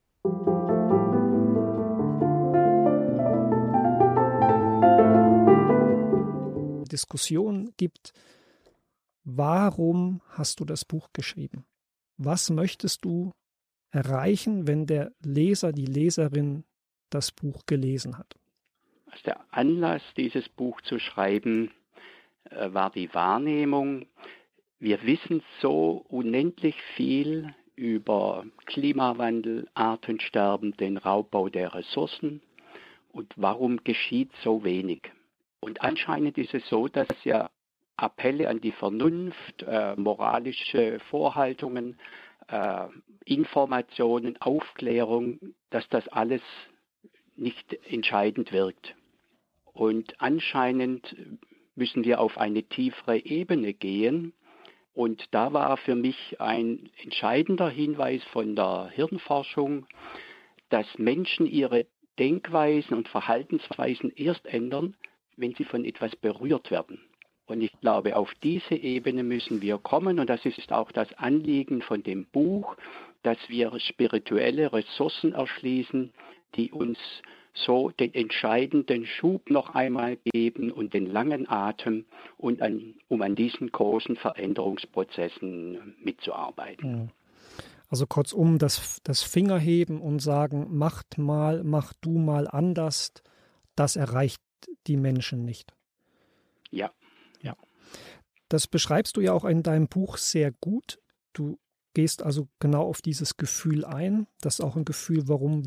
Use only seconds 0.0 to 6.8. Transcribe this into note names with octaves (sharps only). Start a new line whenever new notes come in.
F3 G3 G4
F3 G3 G4
F3 A3 A4
A2 G3 G4
B3
A2
A3
A3
D3
D3 F4
C4
F4
A3
C4 D4 D5
B2
E5
D5
A3 E4 E5
B2 A4 A5
B2 G5
F4 F5
B2
G4 G5
C4 A4 A5
A2 G5
A4 A5
A2
C4 F4 F5
A3 A4
A2
F4
A2
F4
D3 G3 G4
A3 B3 B4
D3
D3 G3 G4
C4
D3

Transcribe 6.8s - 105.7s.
Diskussion gibt. Warum hast du das Buch geschrieben? Was möchtest du erreichen, wenn der Leser, die Leserin das Buch gelesen hat? Der Anlass, dieses Buch zu schreiben, äh, war die Wahrnehmung, wir wissen so unendlich viel über Klimawandel, Artensterben, den Raubbau der Ressourcen und warum geschieht so wenig. Und anscheinend ist es so, dass ja Appelle an die Vernunft, äh, moralische Vorhaltungen, äh, Informationen, Aufklärung, dass das alles nicht entscheidend wirkt. Und anscheinend müssen wir auf eine tiefere Ebene gehen. Und da war für mich ein entscheidender Hinweis von der Hirnforschung, dass Menschen ihre Denkweisen und Verhaltensweisen erst ändern, wenn sie von etwas berührt werden. Und ich glaube, auf diese Ebene müssen wir kommen. Und das ist auch das Anliegen von dem Buch, dass wir spirituelle Ressourcen erschließen, die uns so den entscheidenden Schub noch einmal geben und den langen Atem und an, um an diesen großen Veränderungsprozessen mitzuarbeiten. Also kurzum, das, das Fingerheben und sagen, macht mal, mach du mal anders, das erreicht die Menschen nicht. Ja. Ja. Das beschreibst du ja auch in deinem Buch sehr gut. Du gehst also genau auf dieses Gefühl ein. Das ist auch ein Gefühl, warum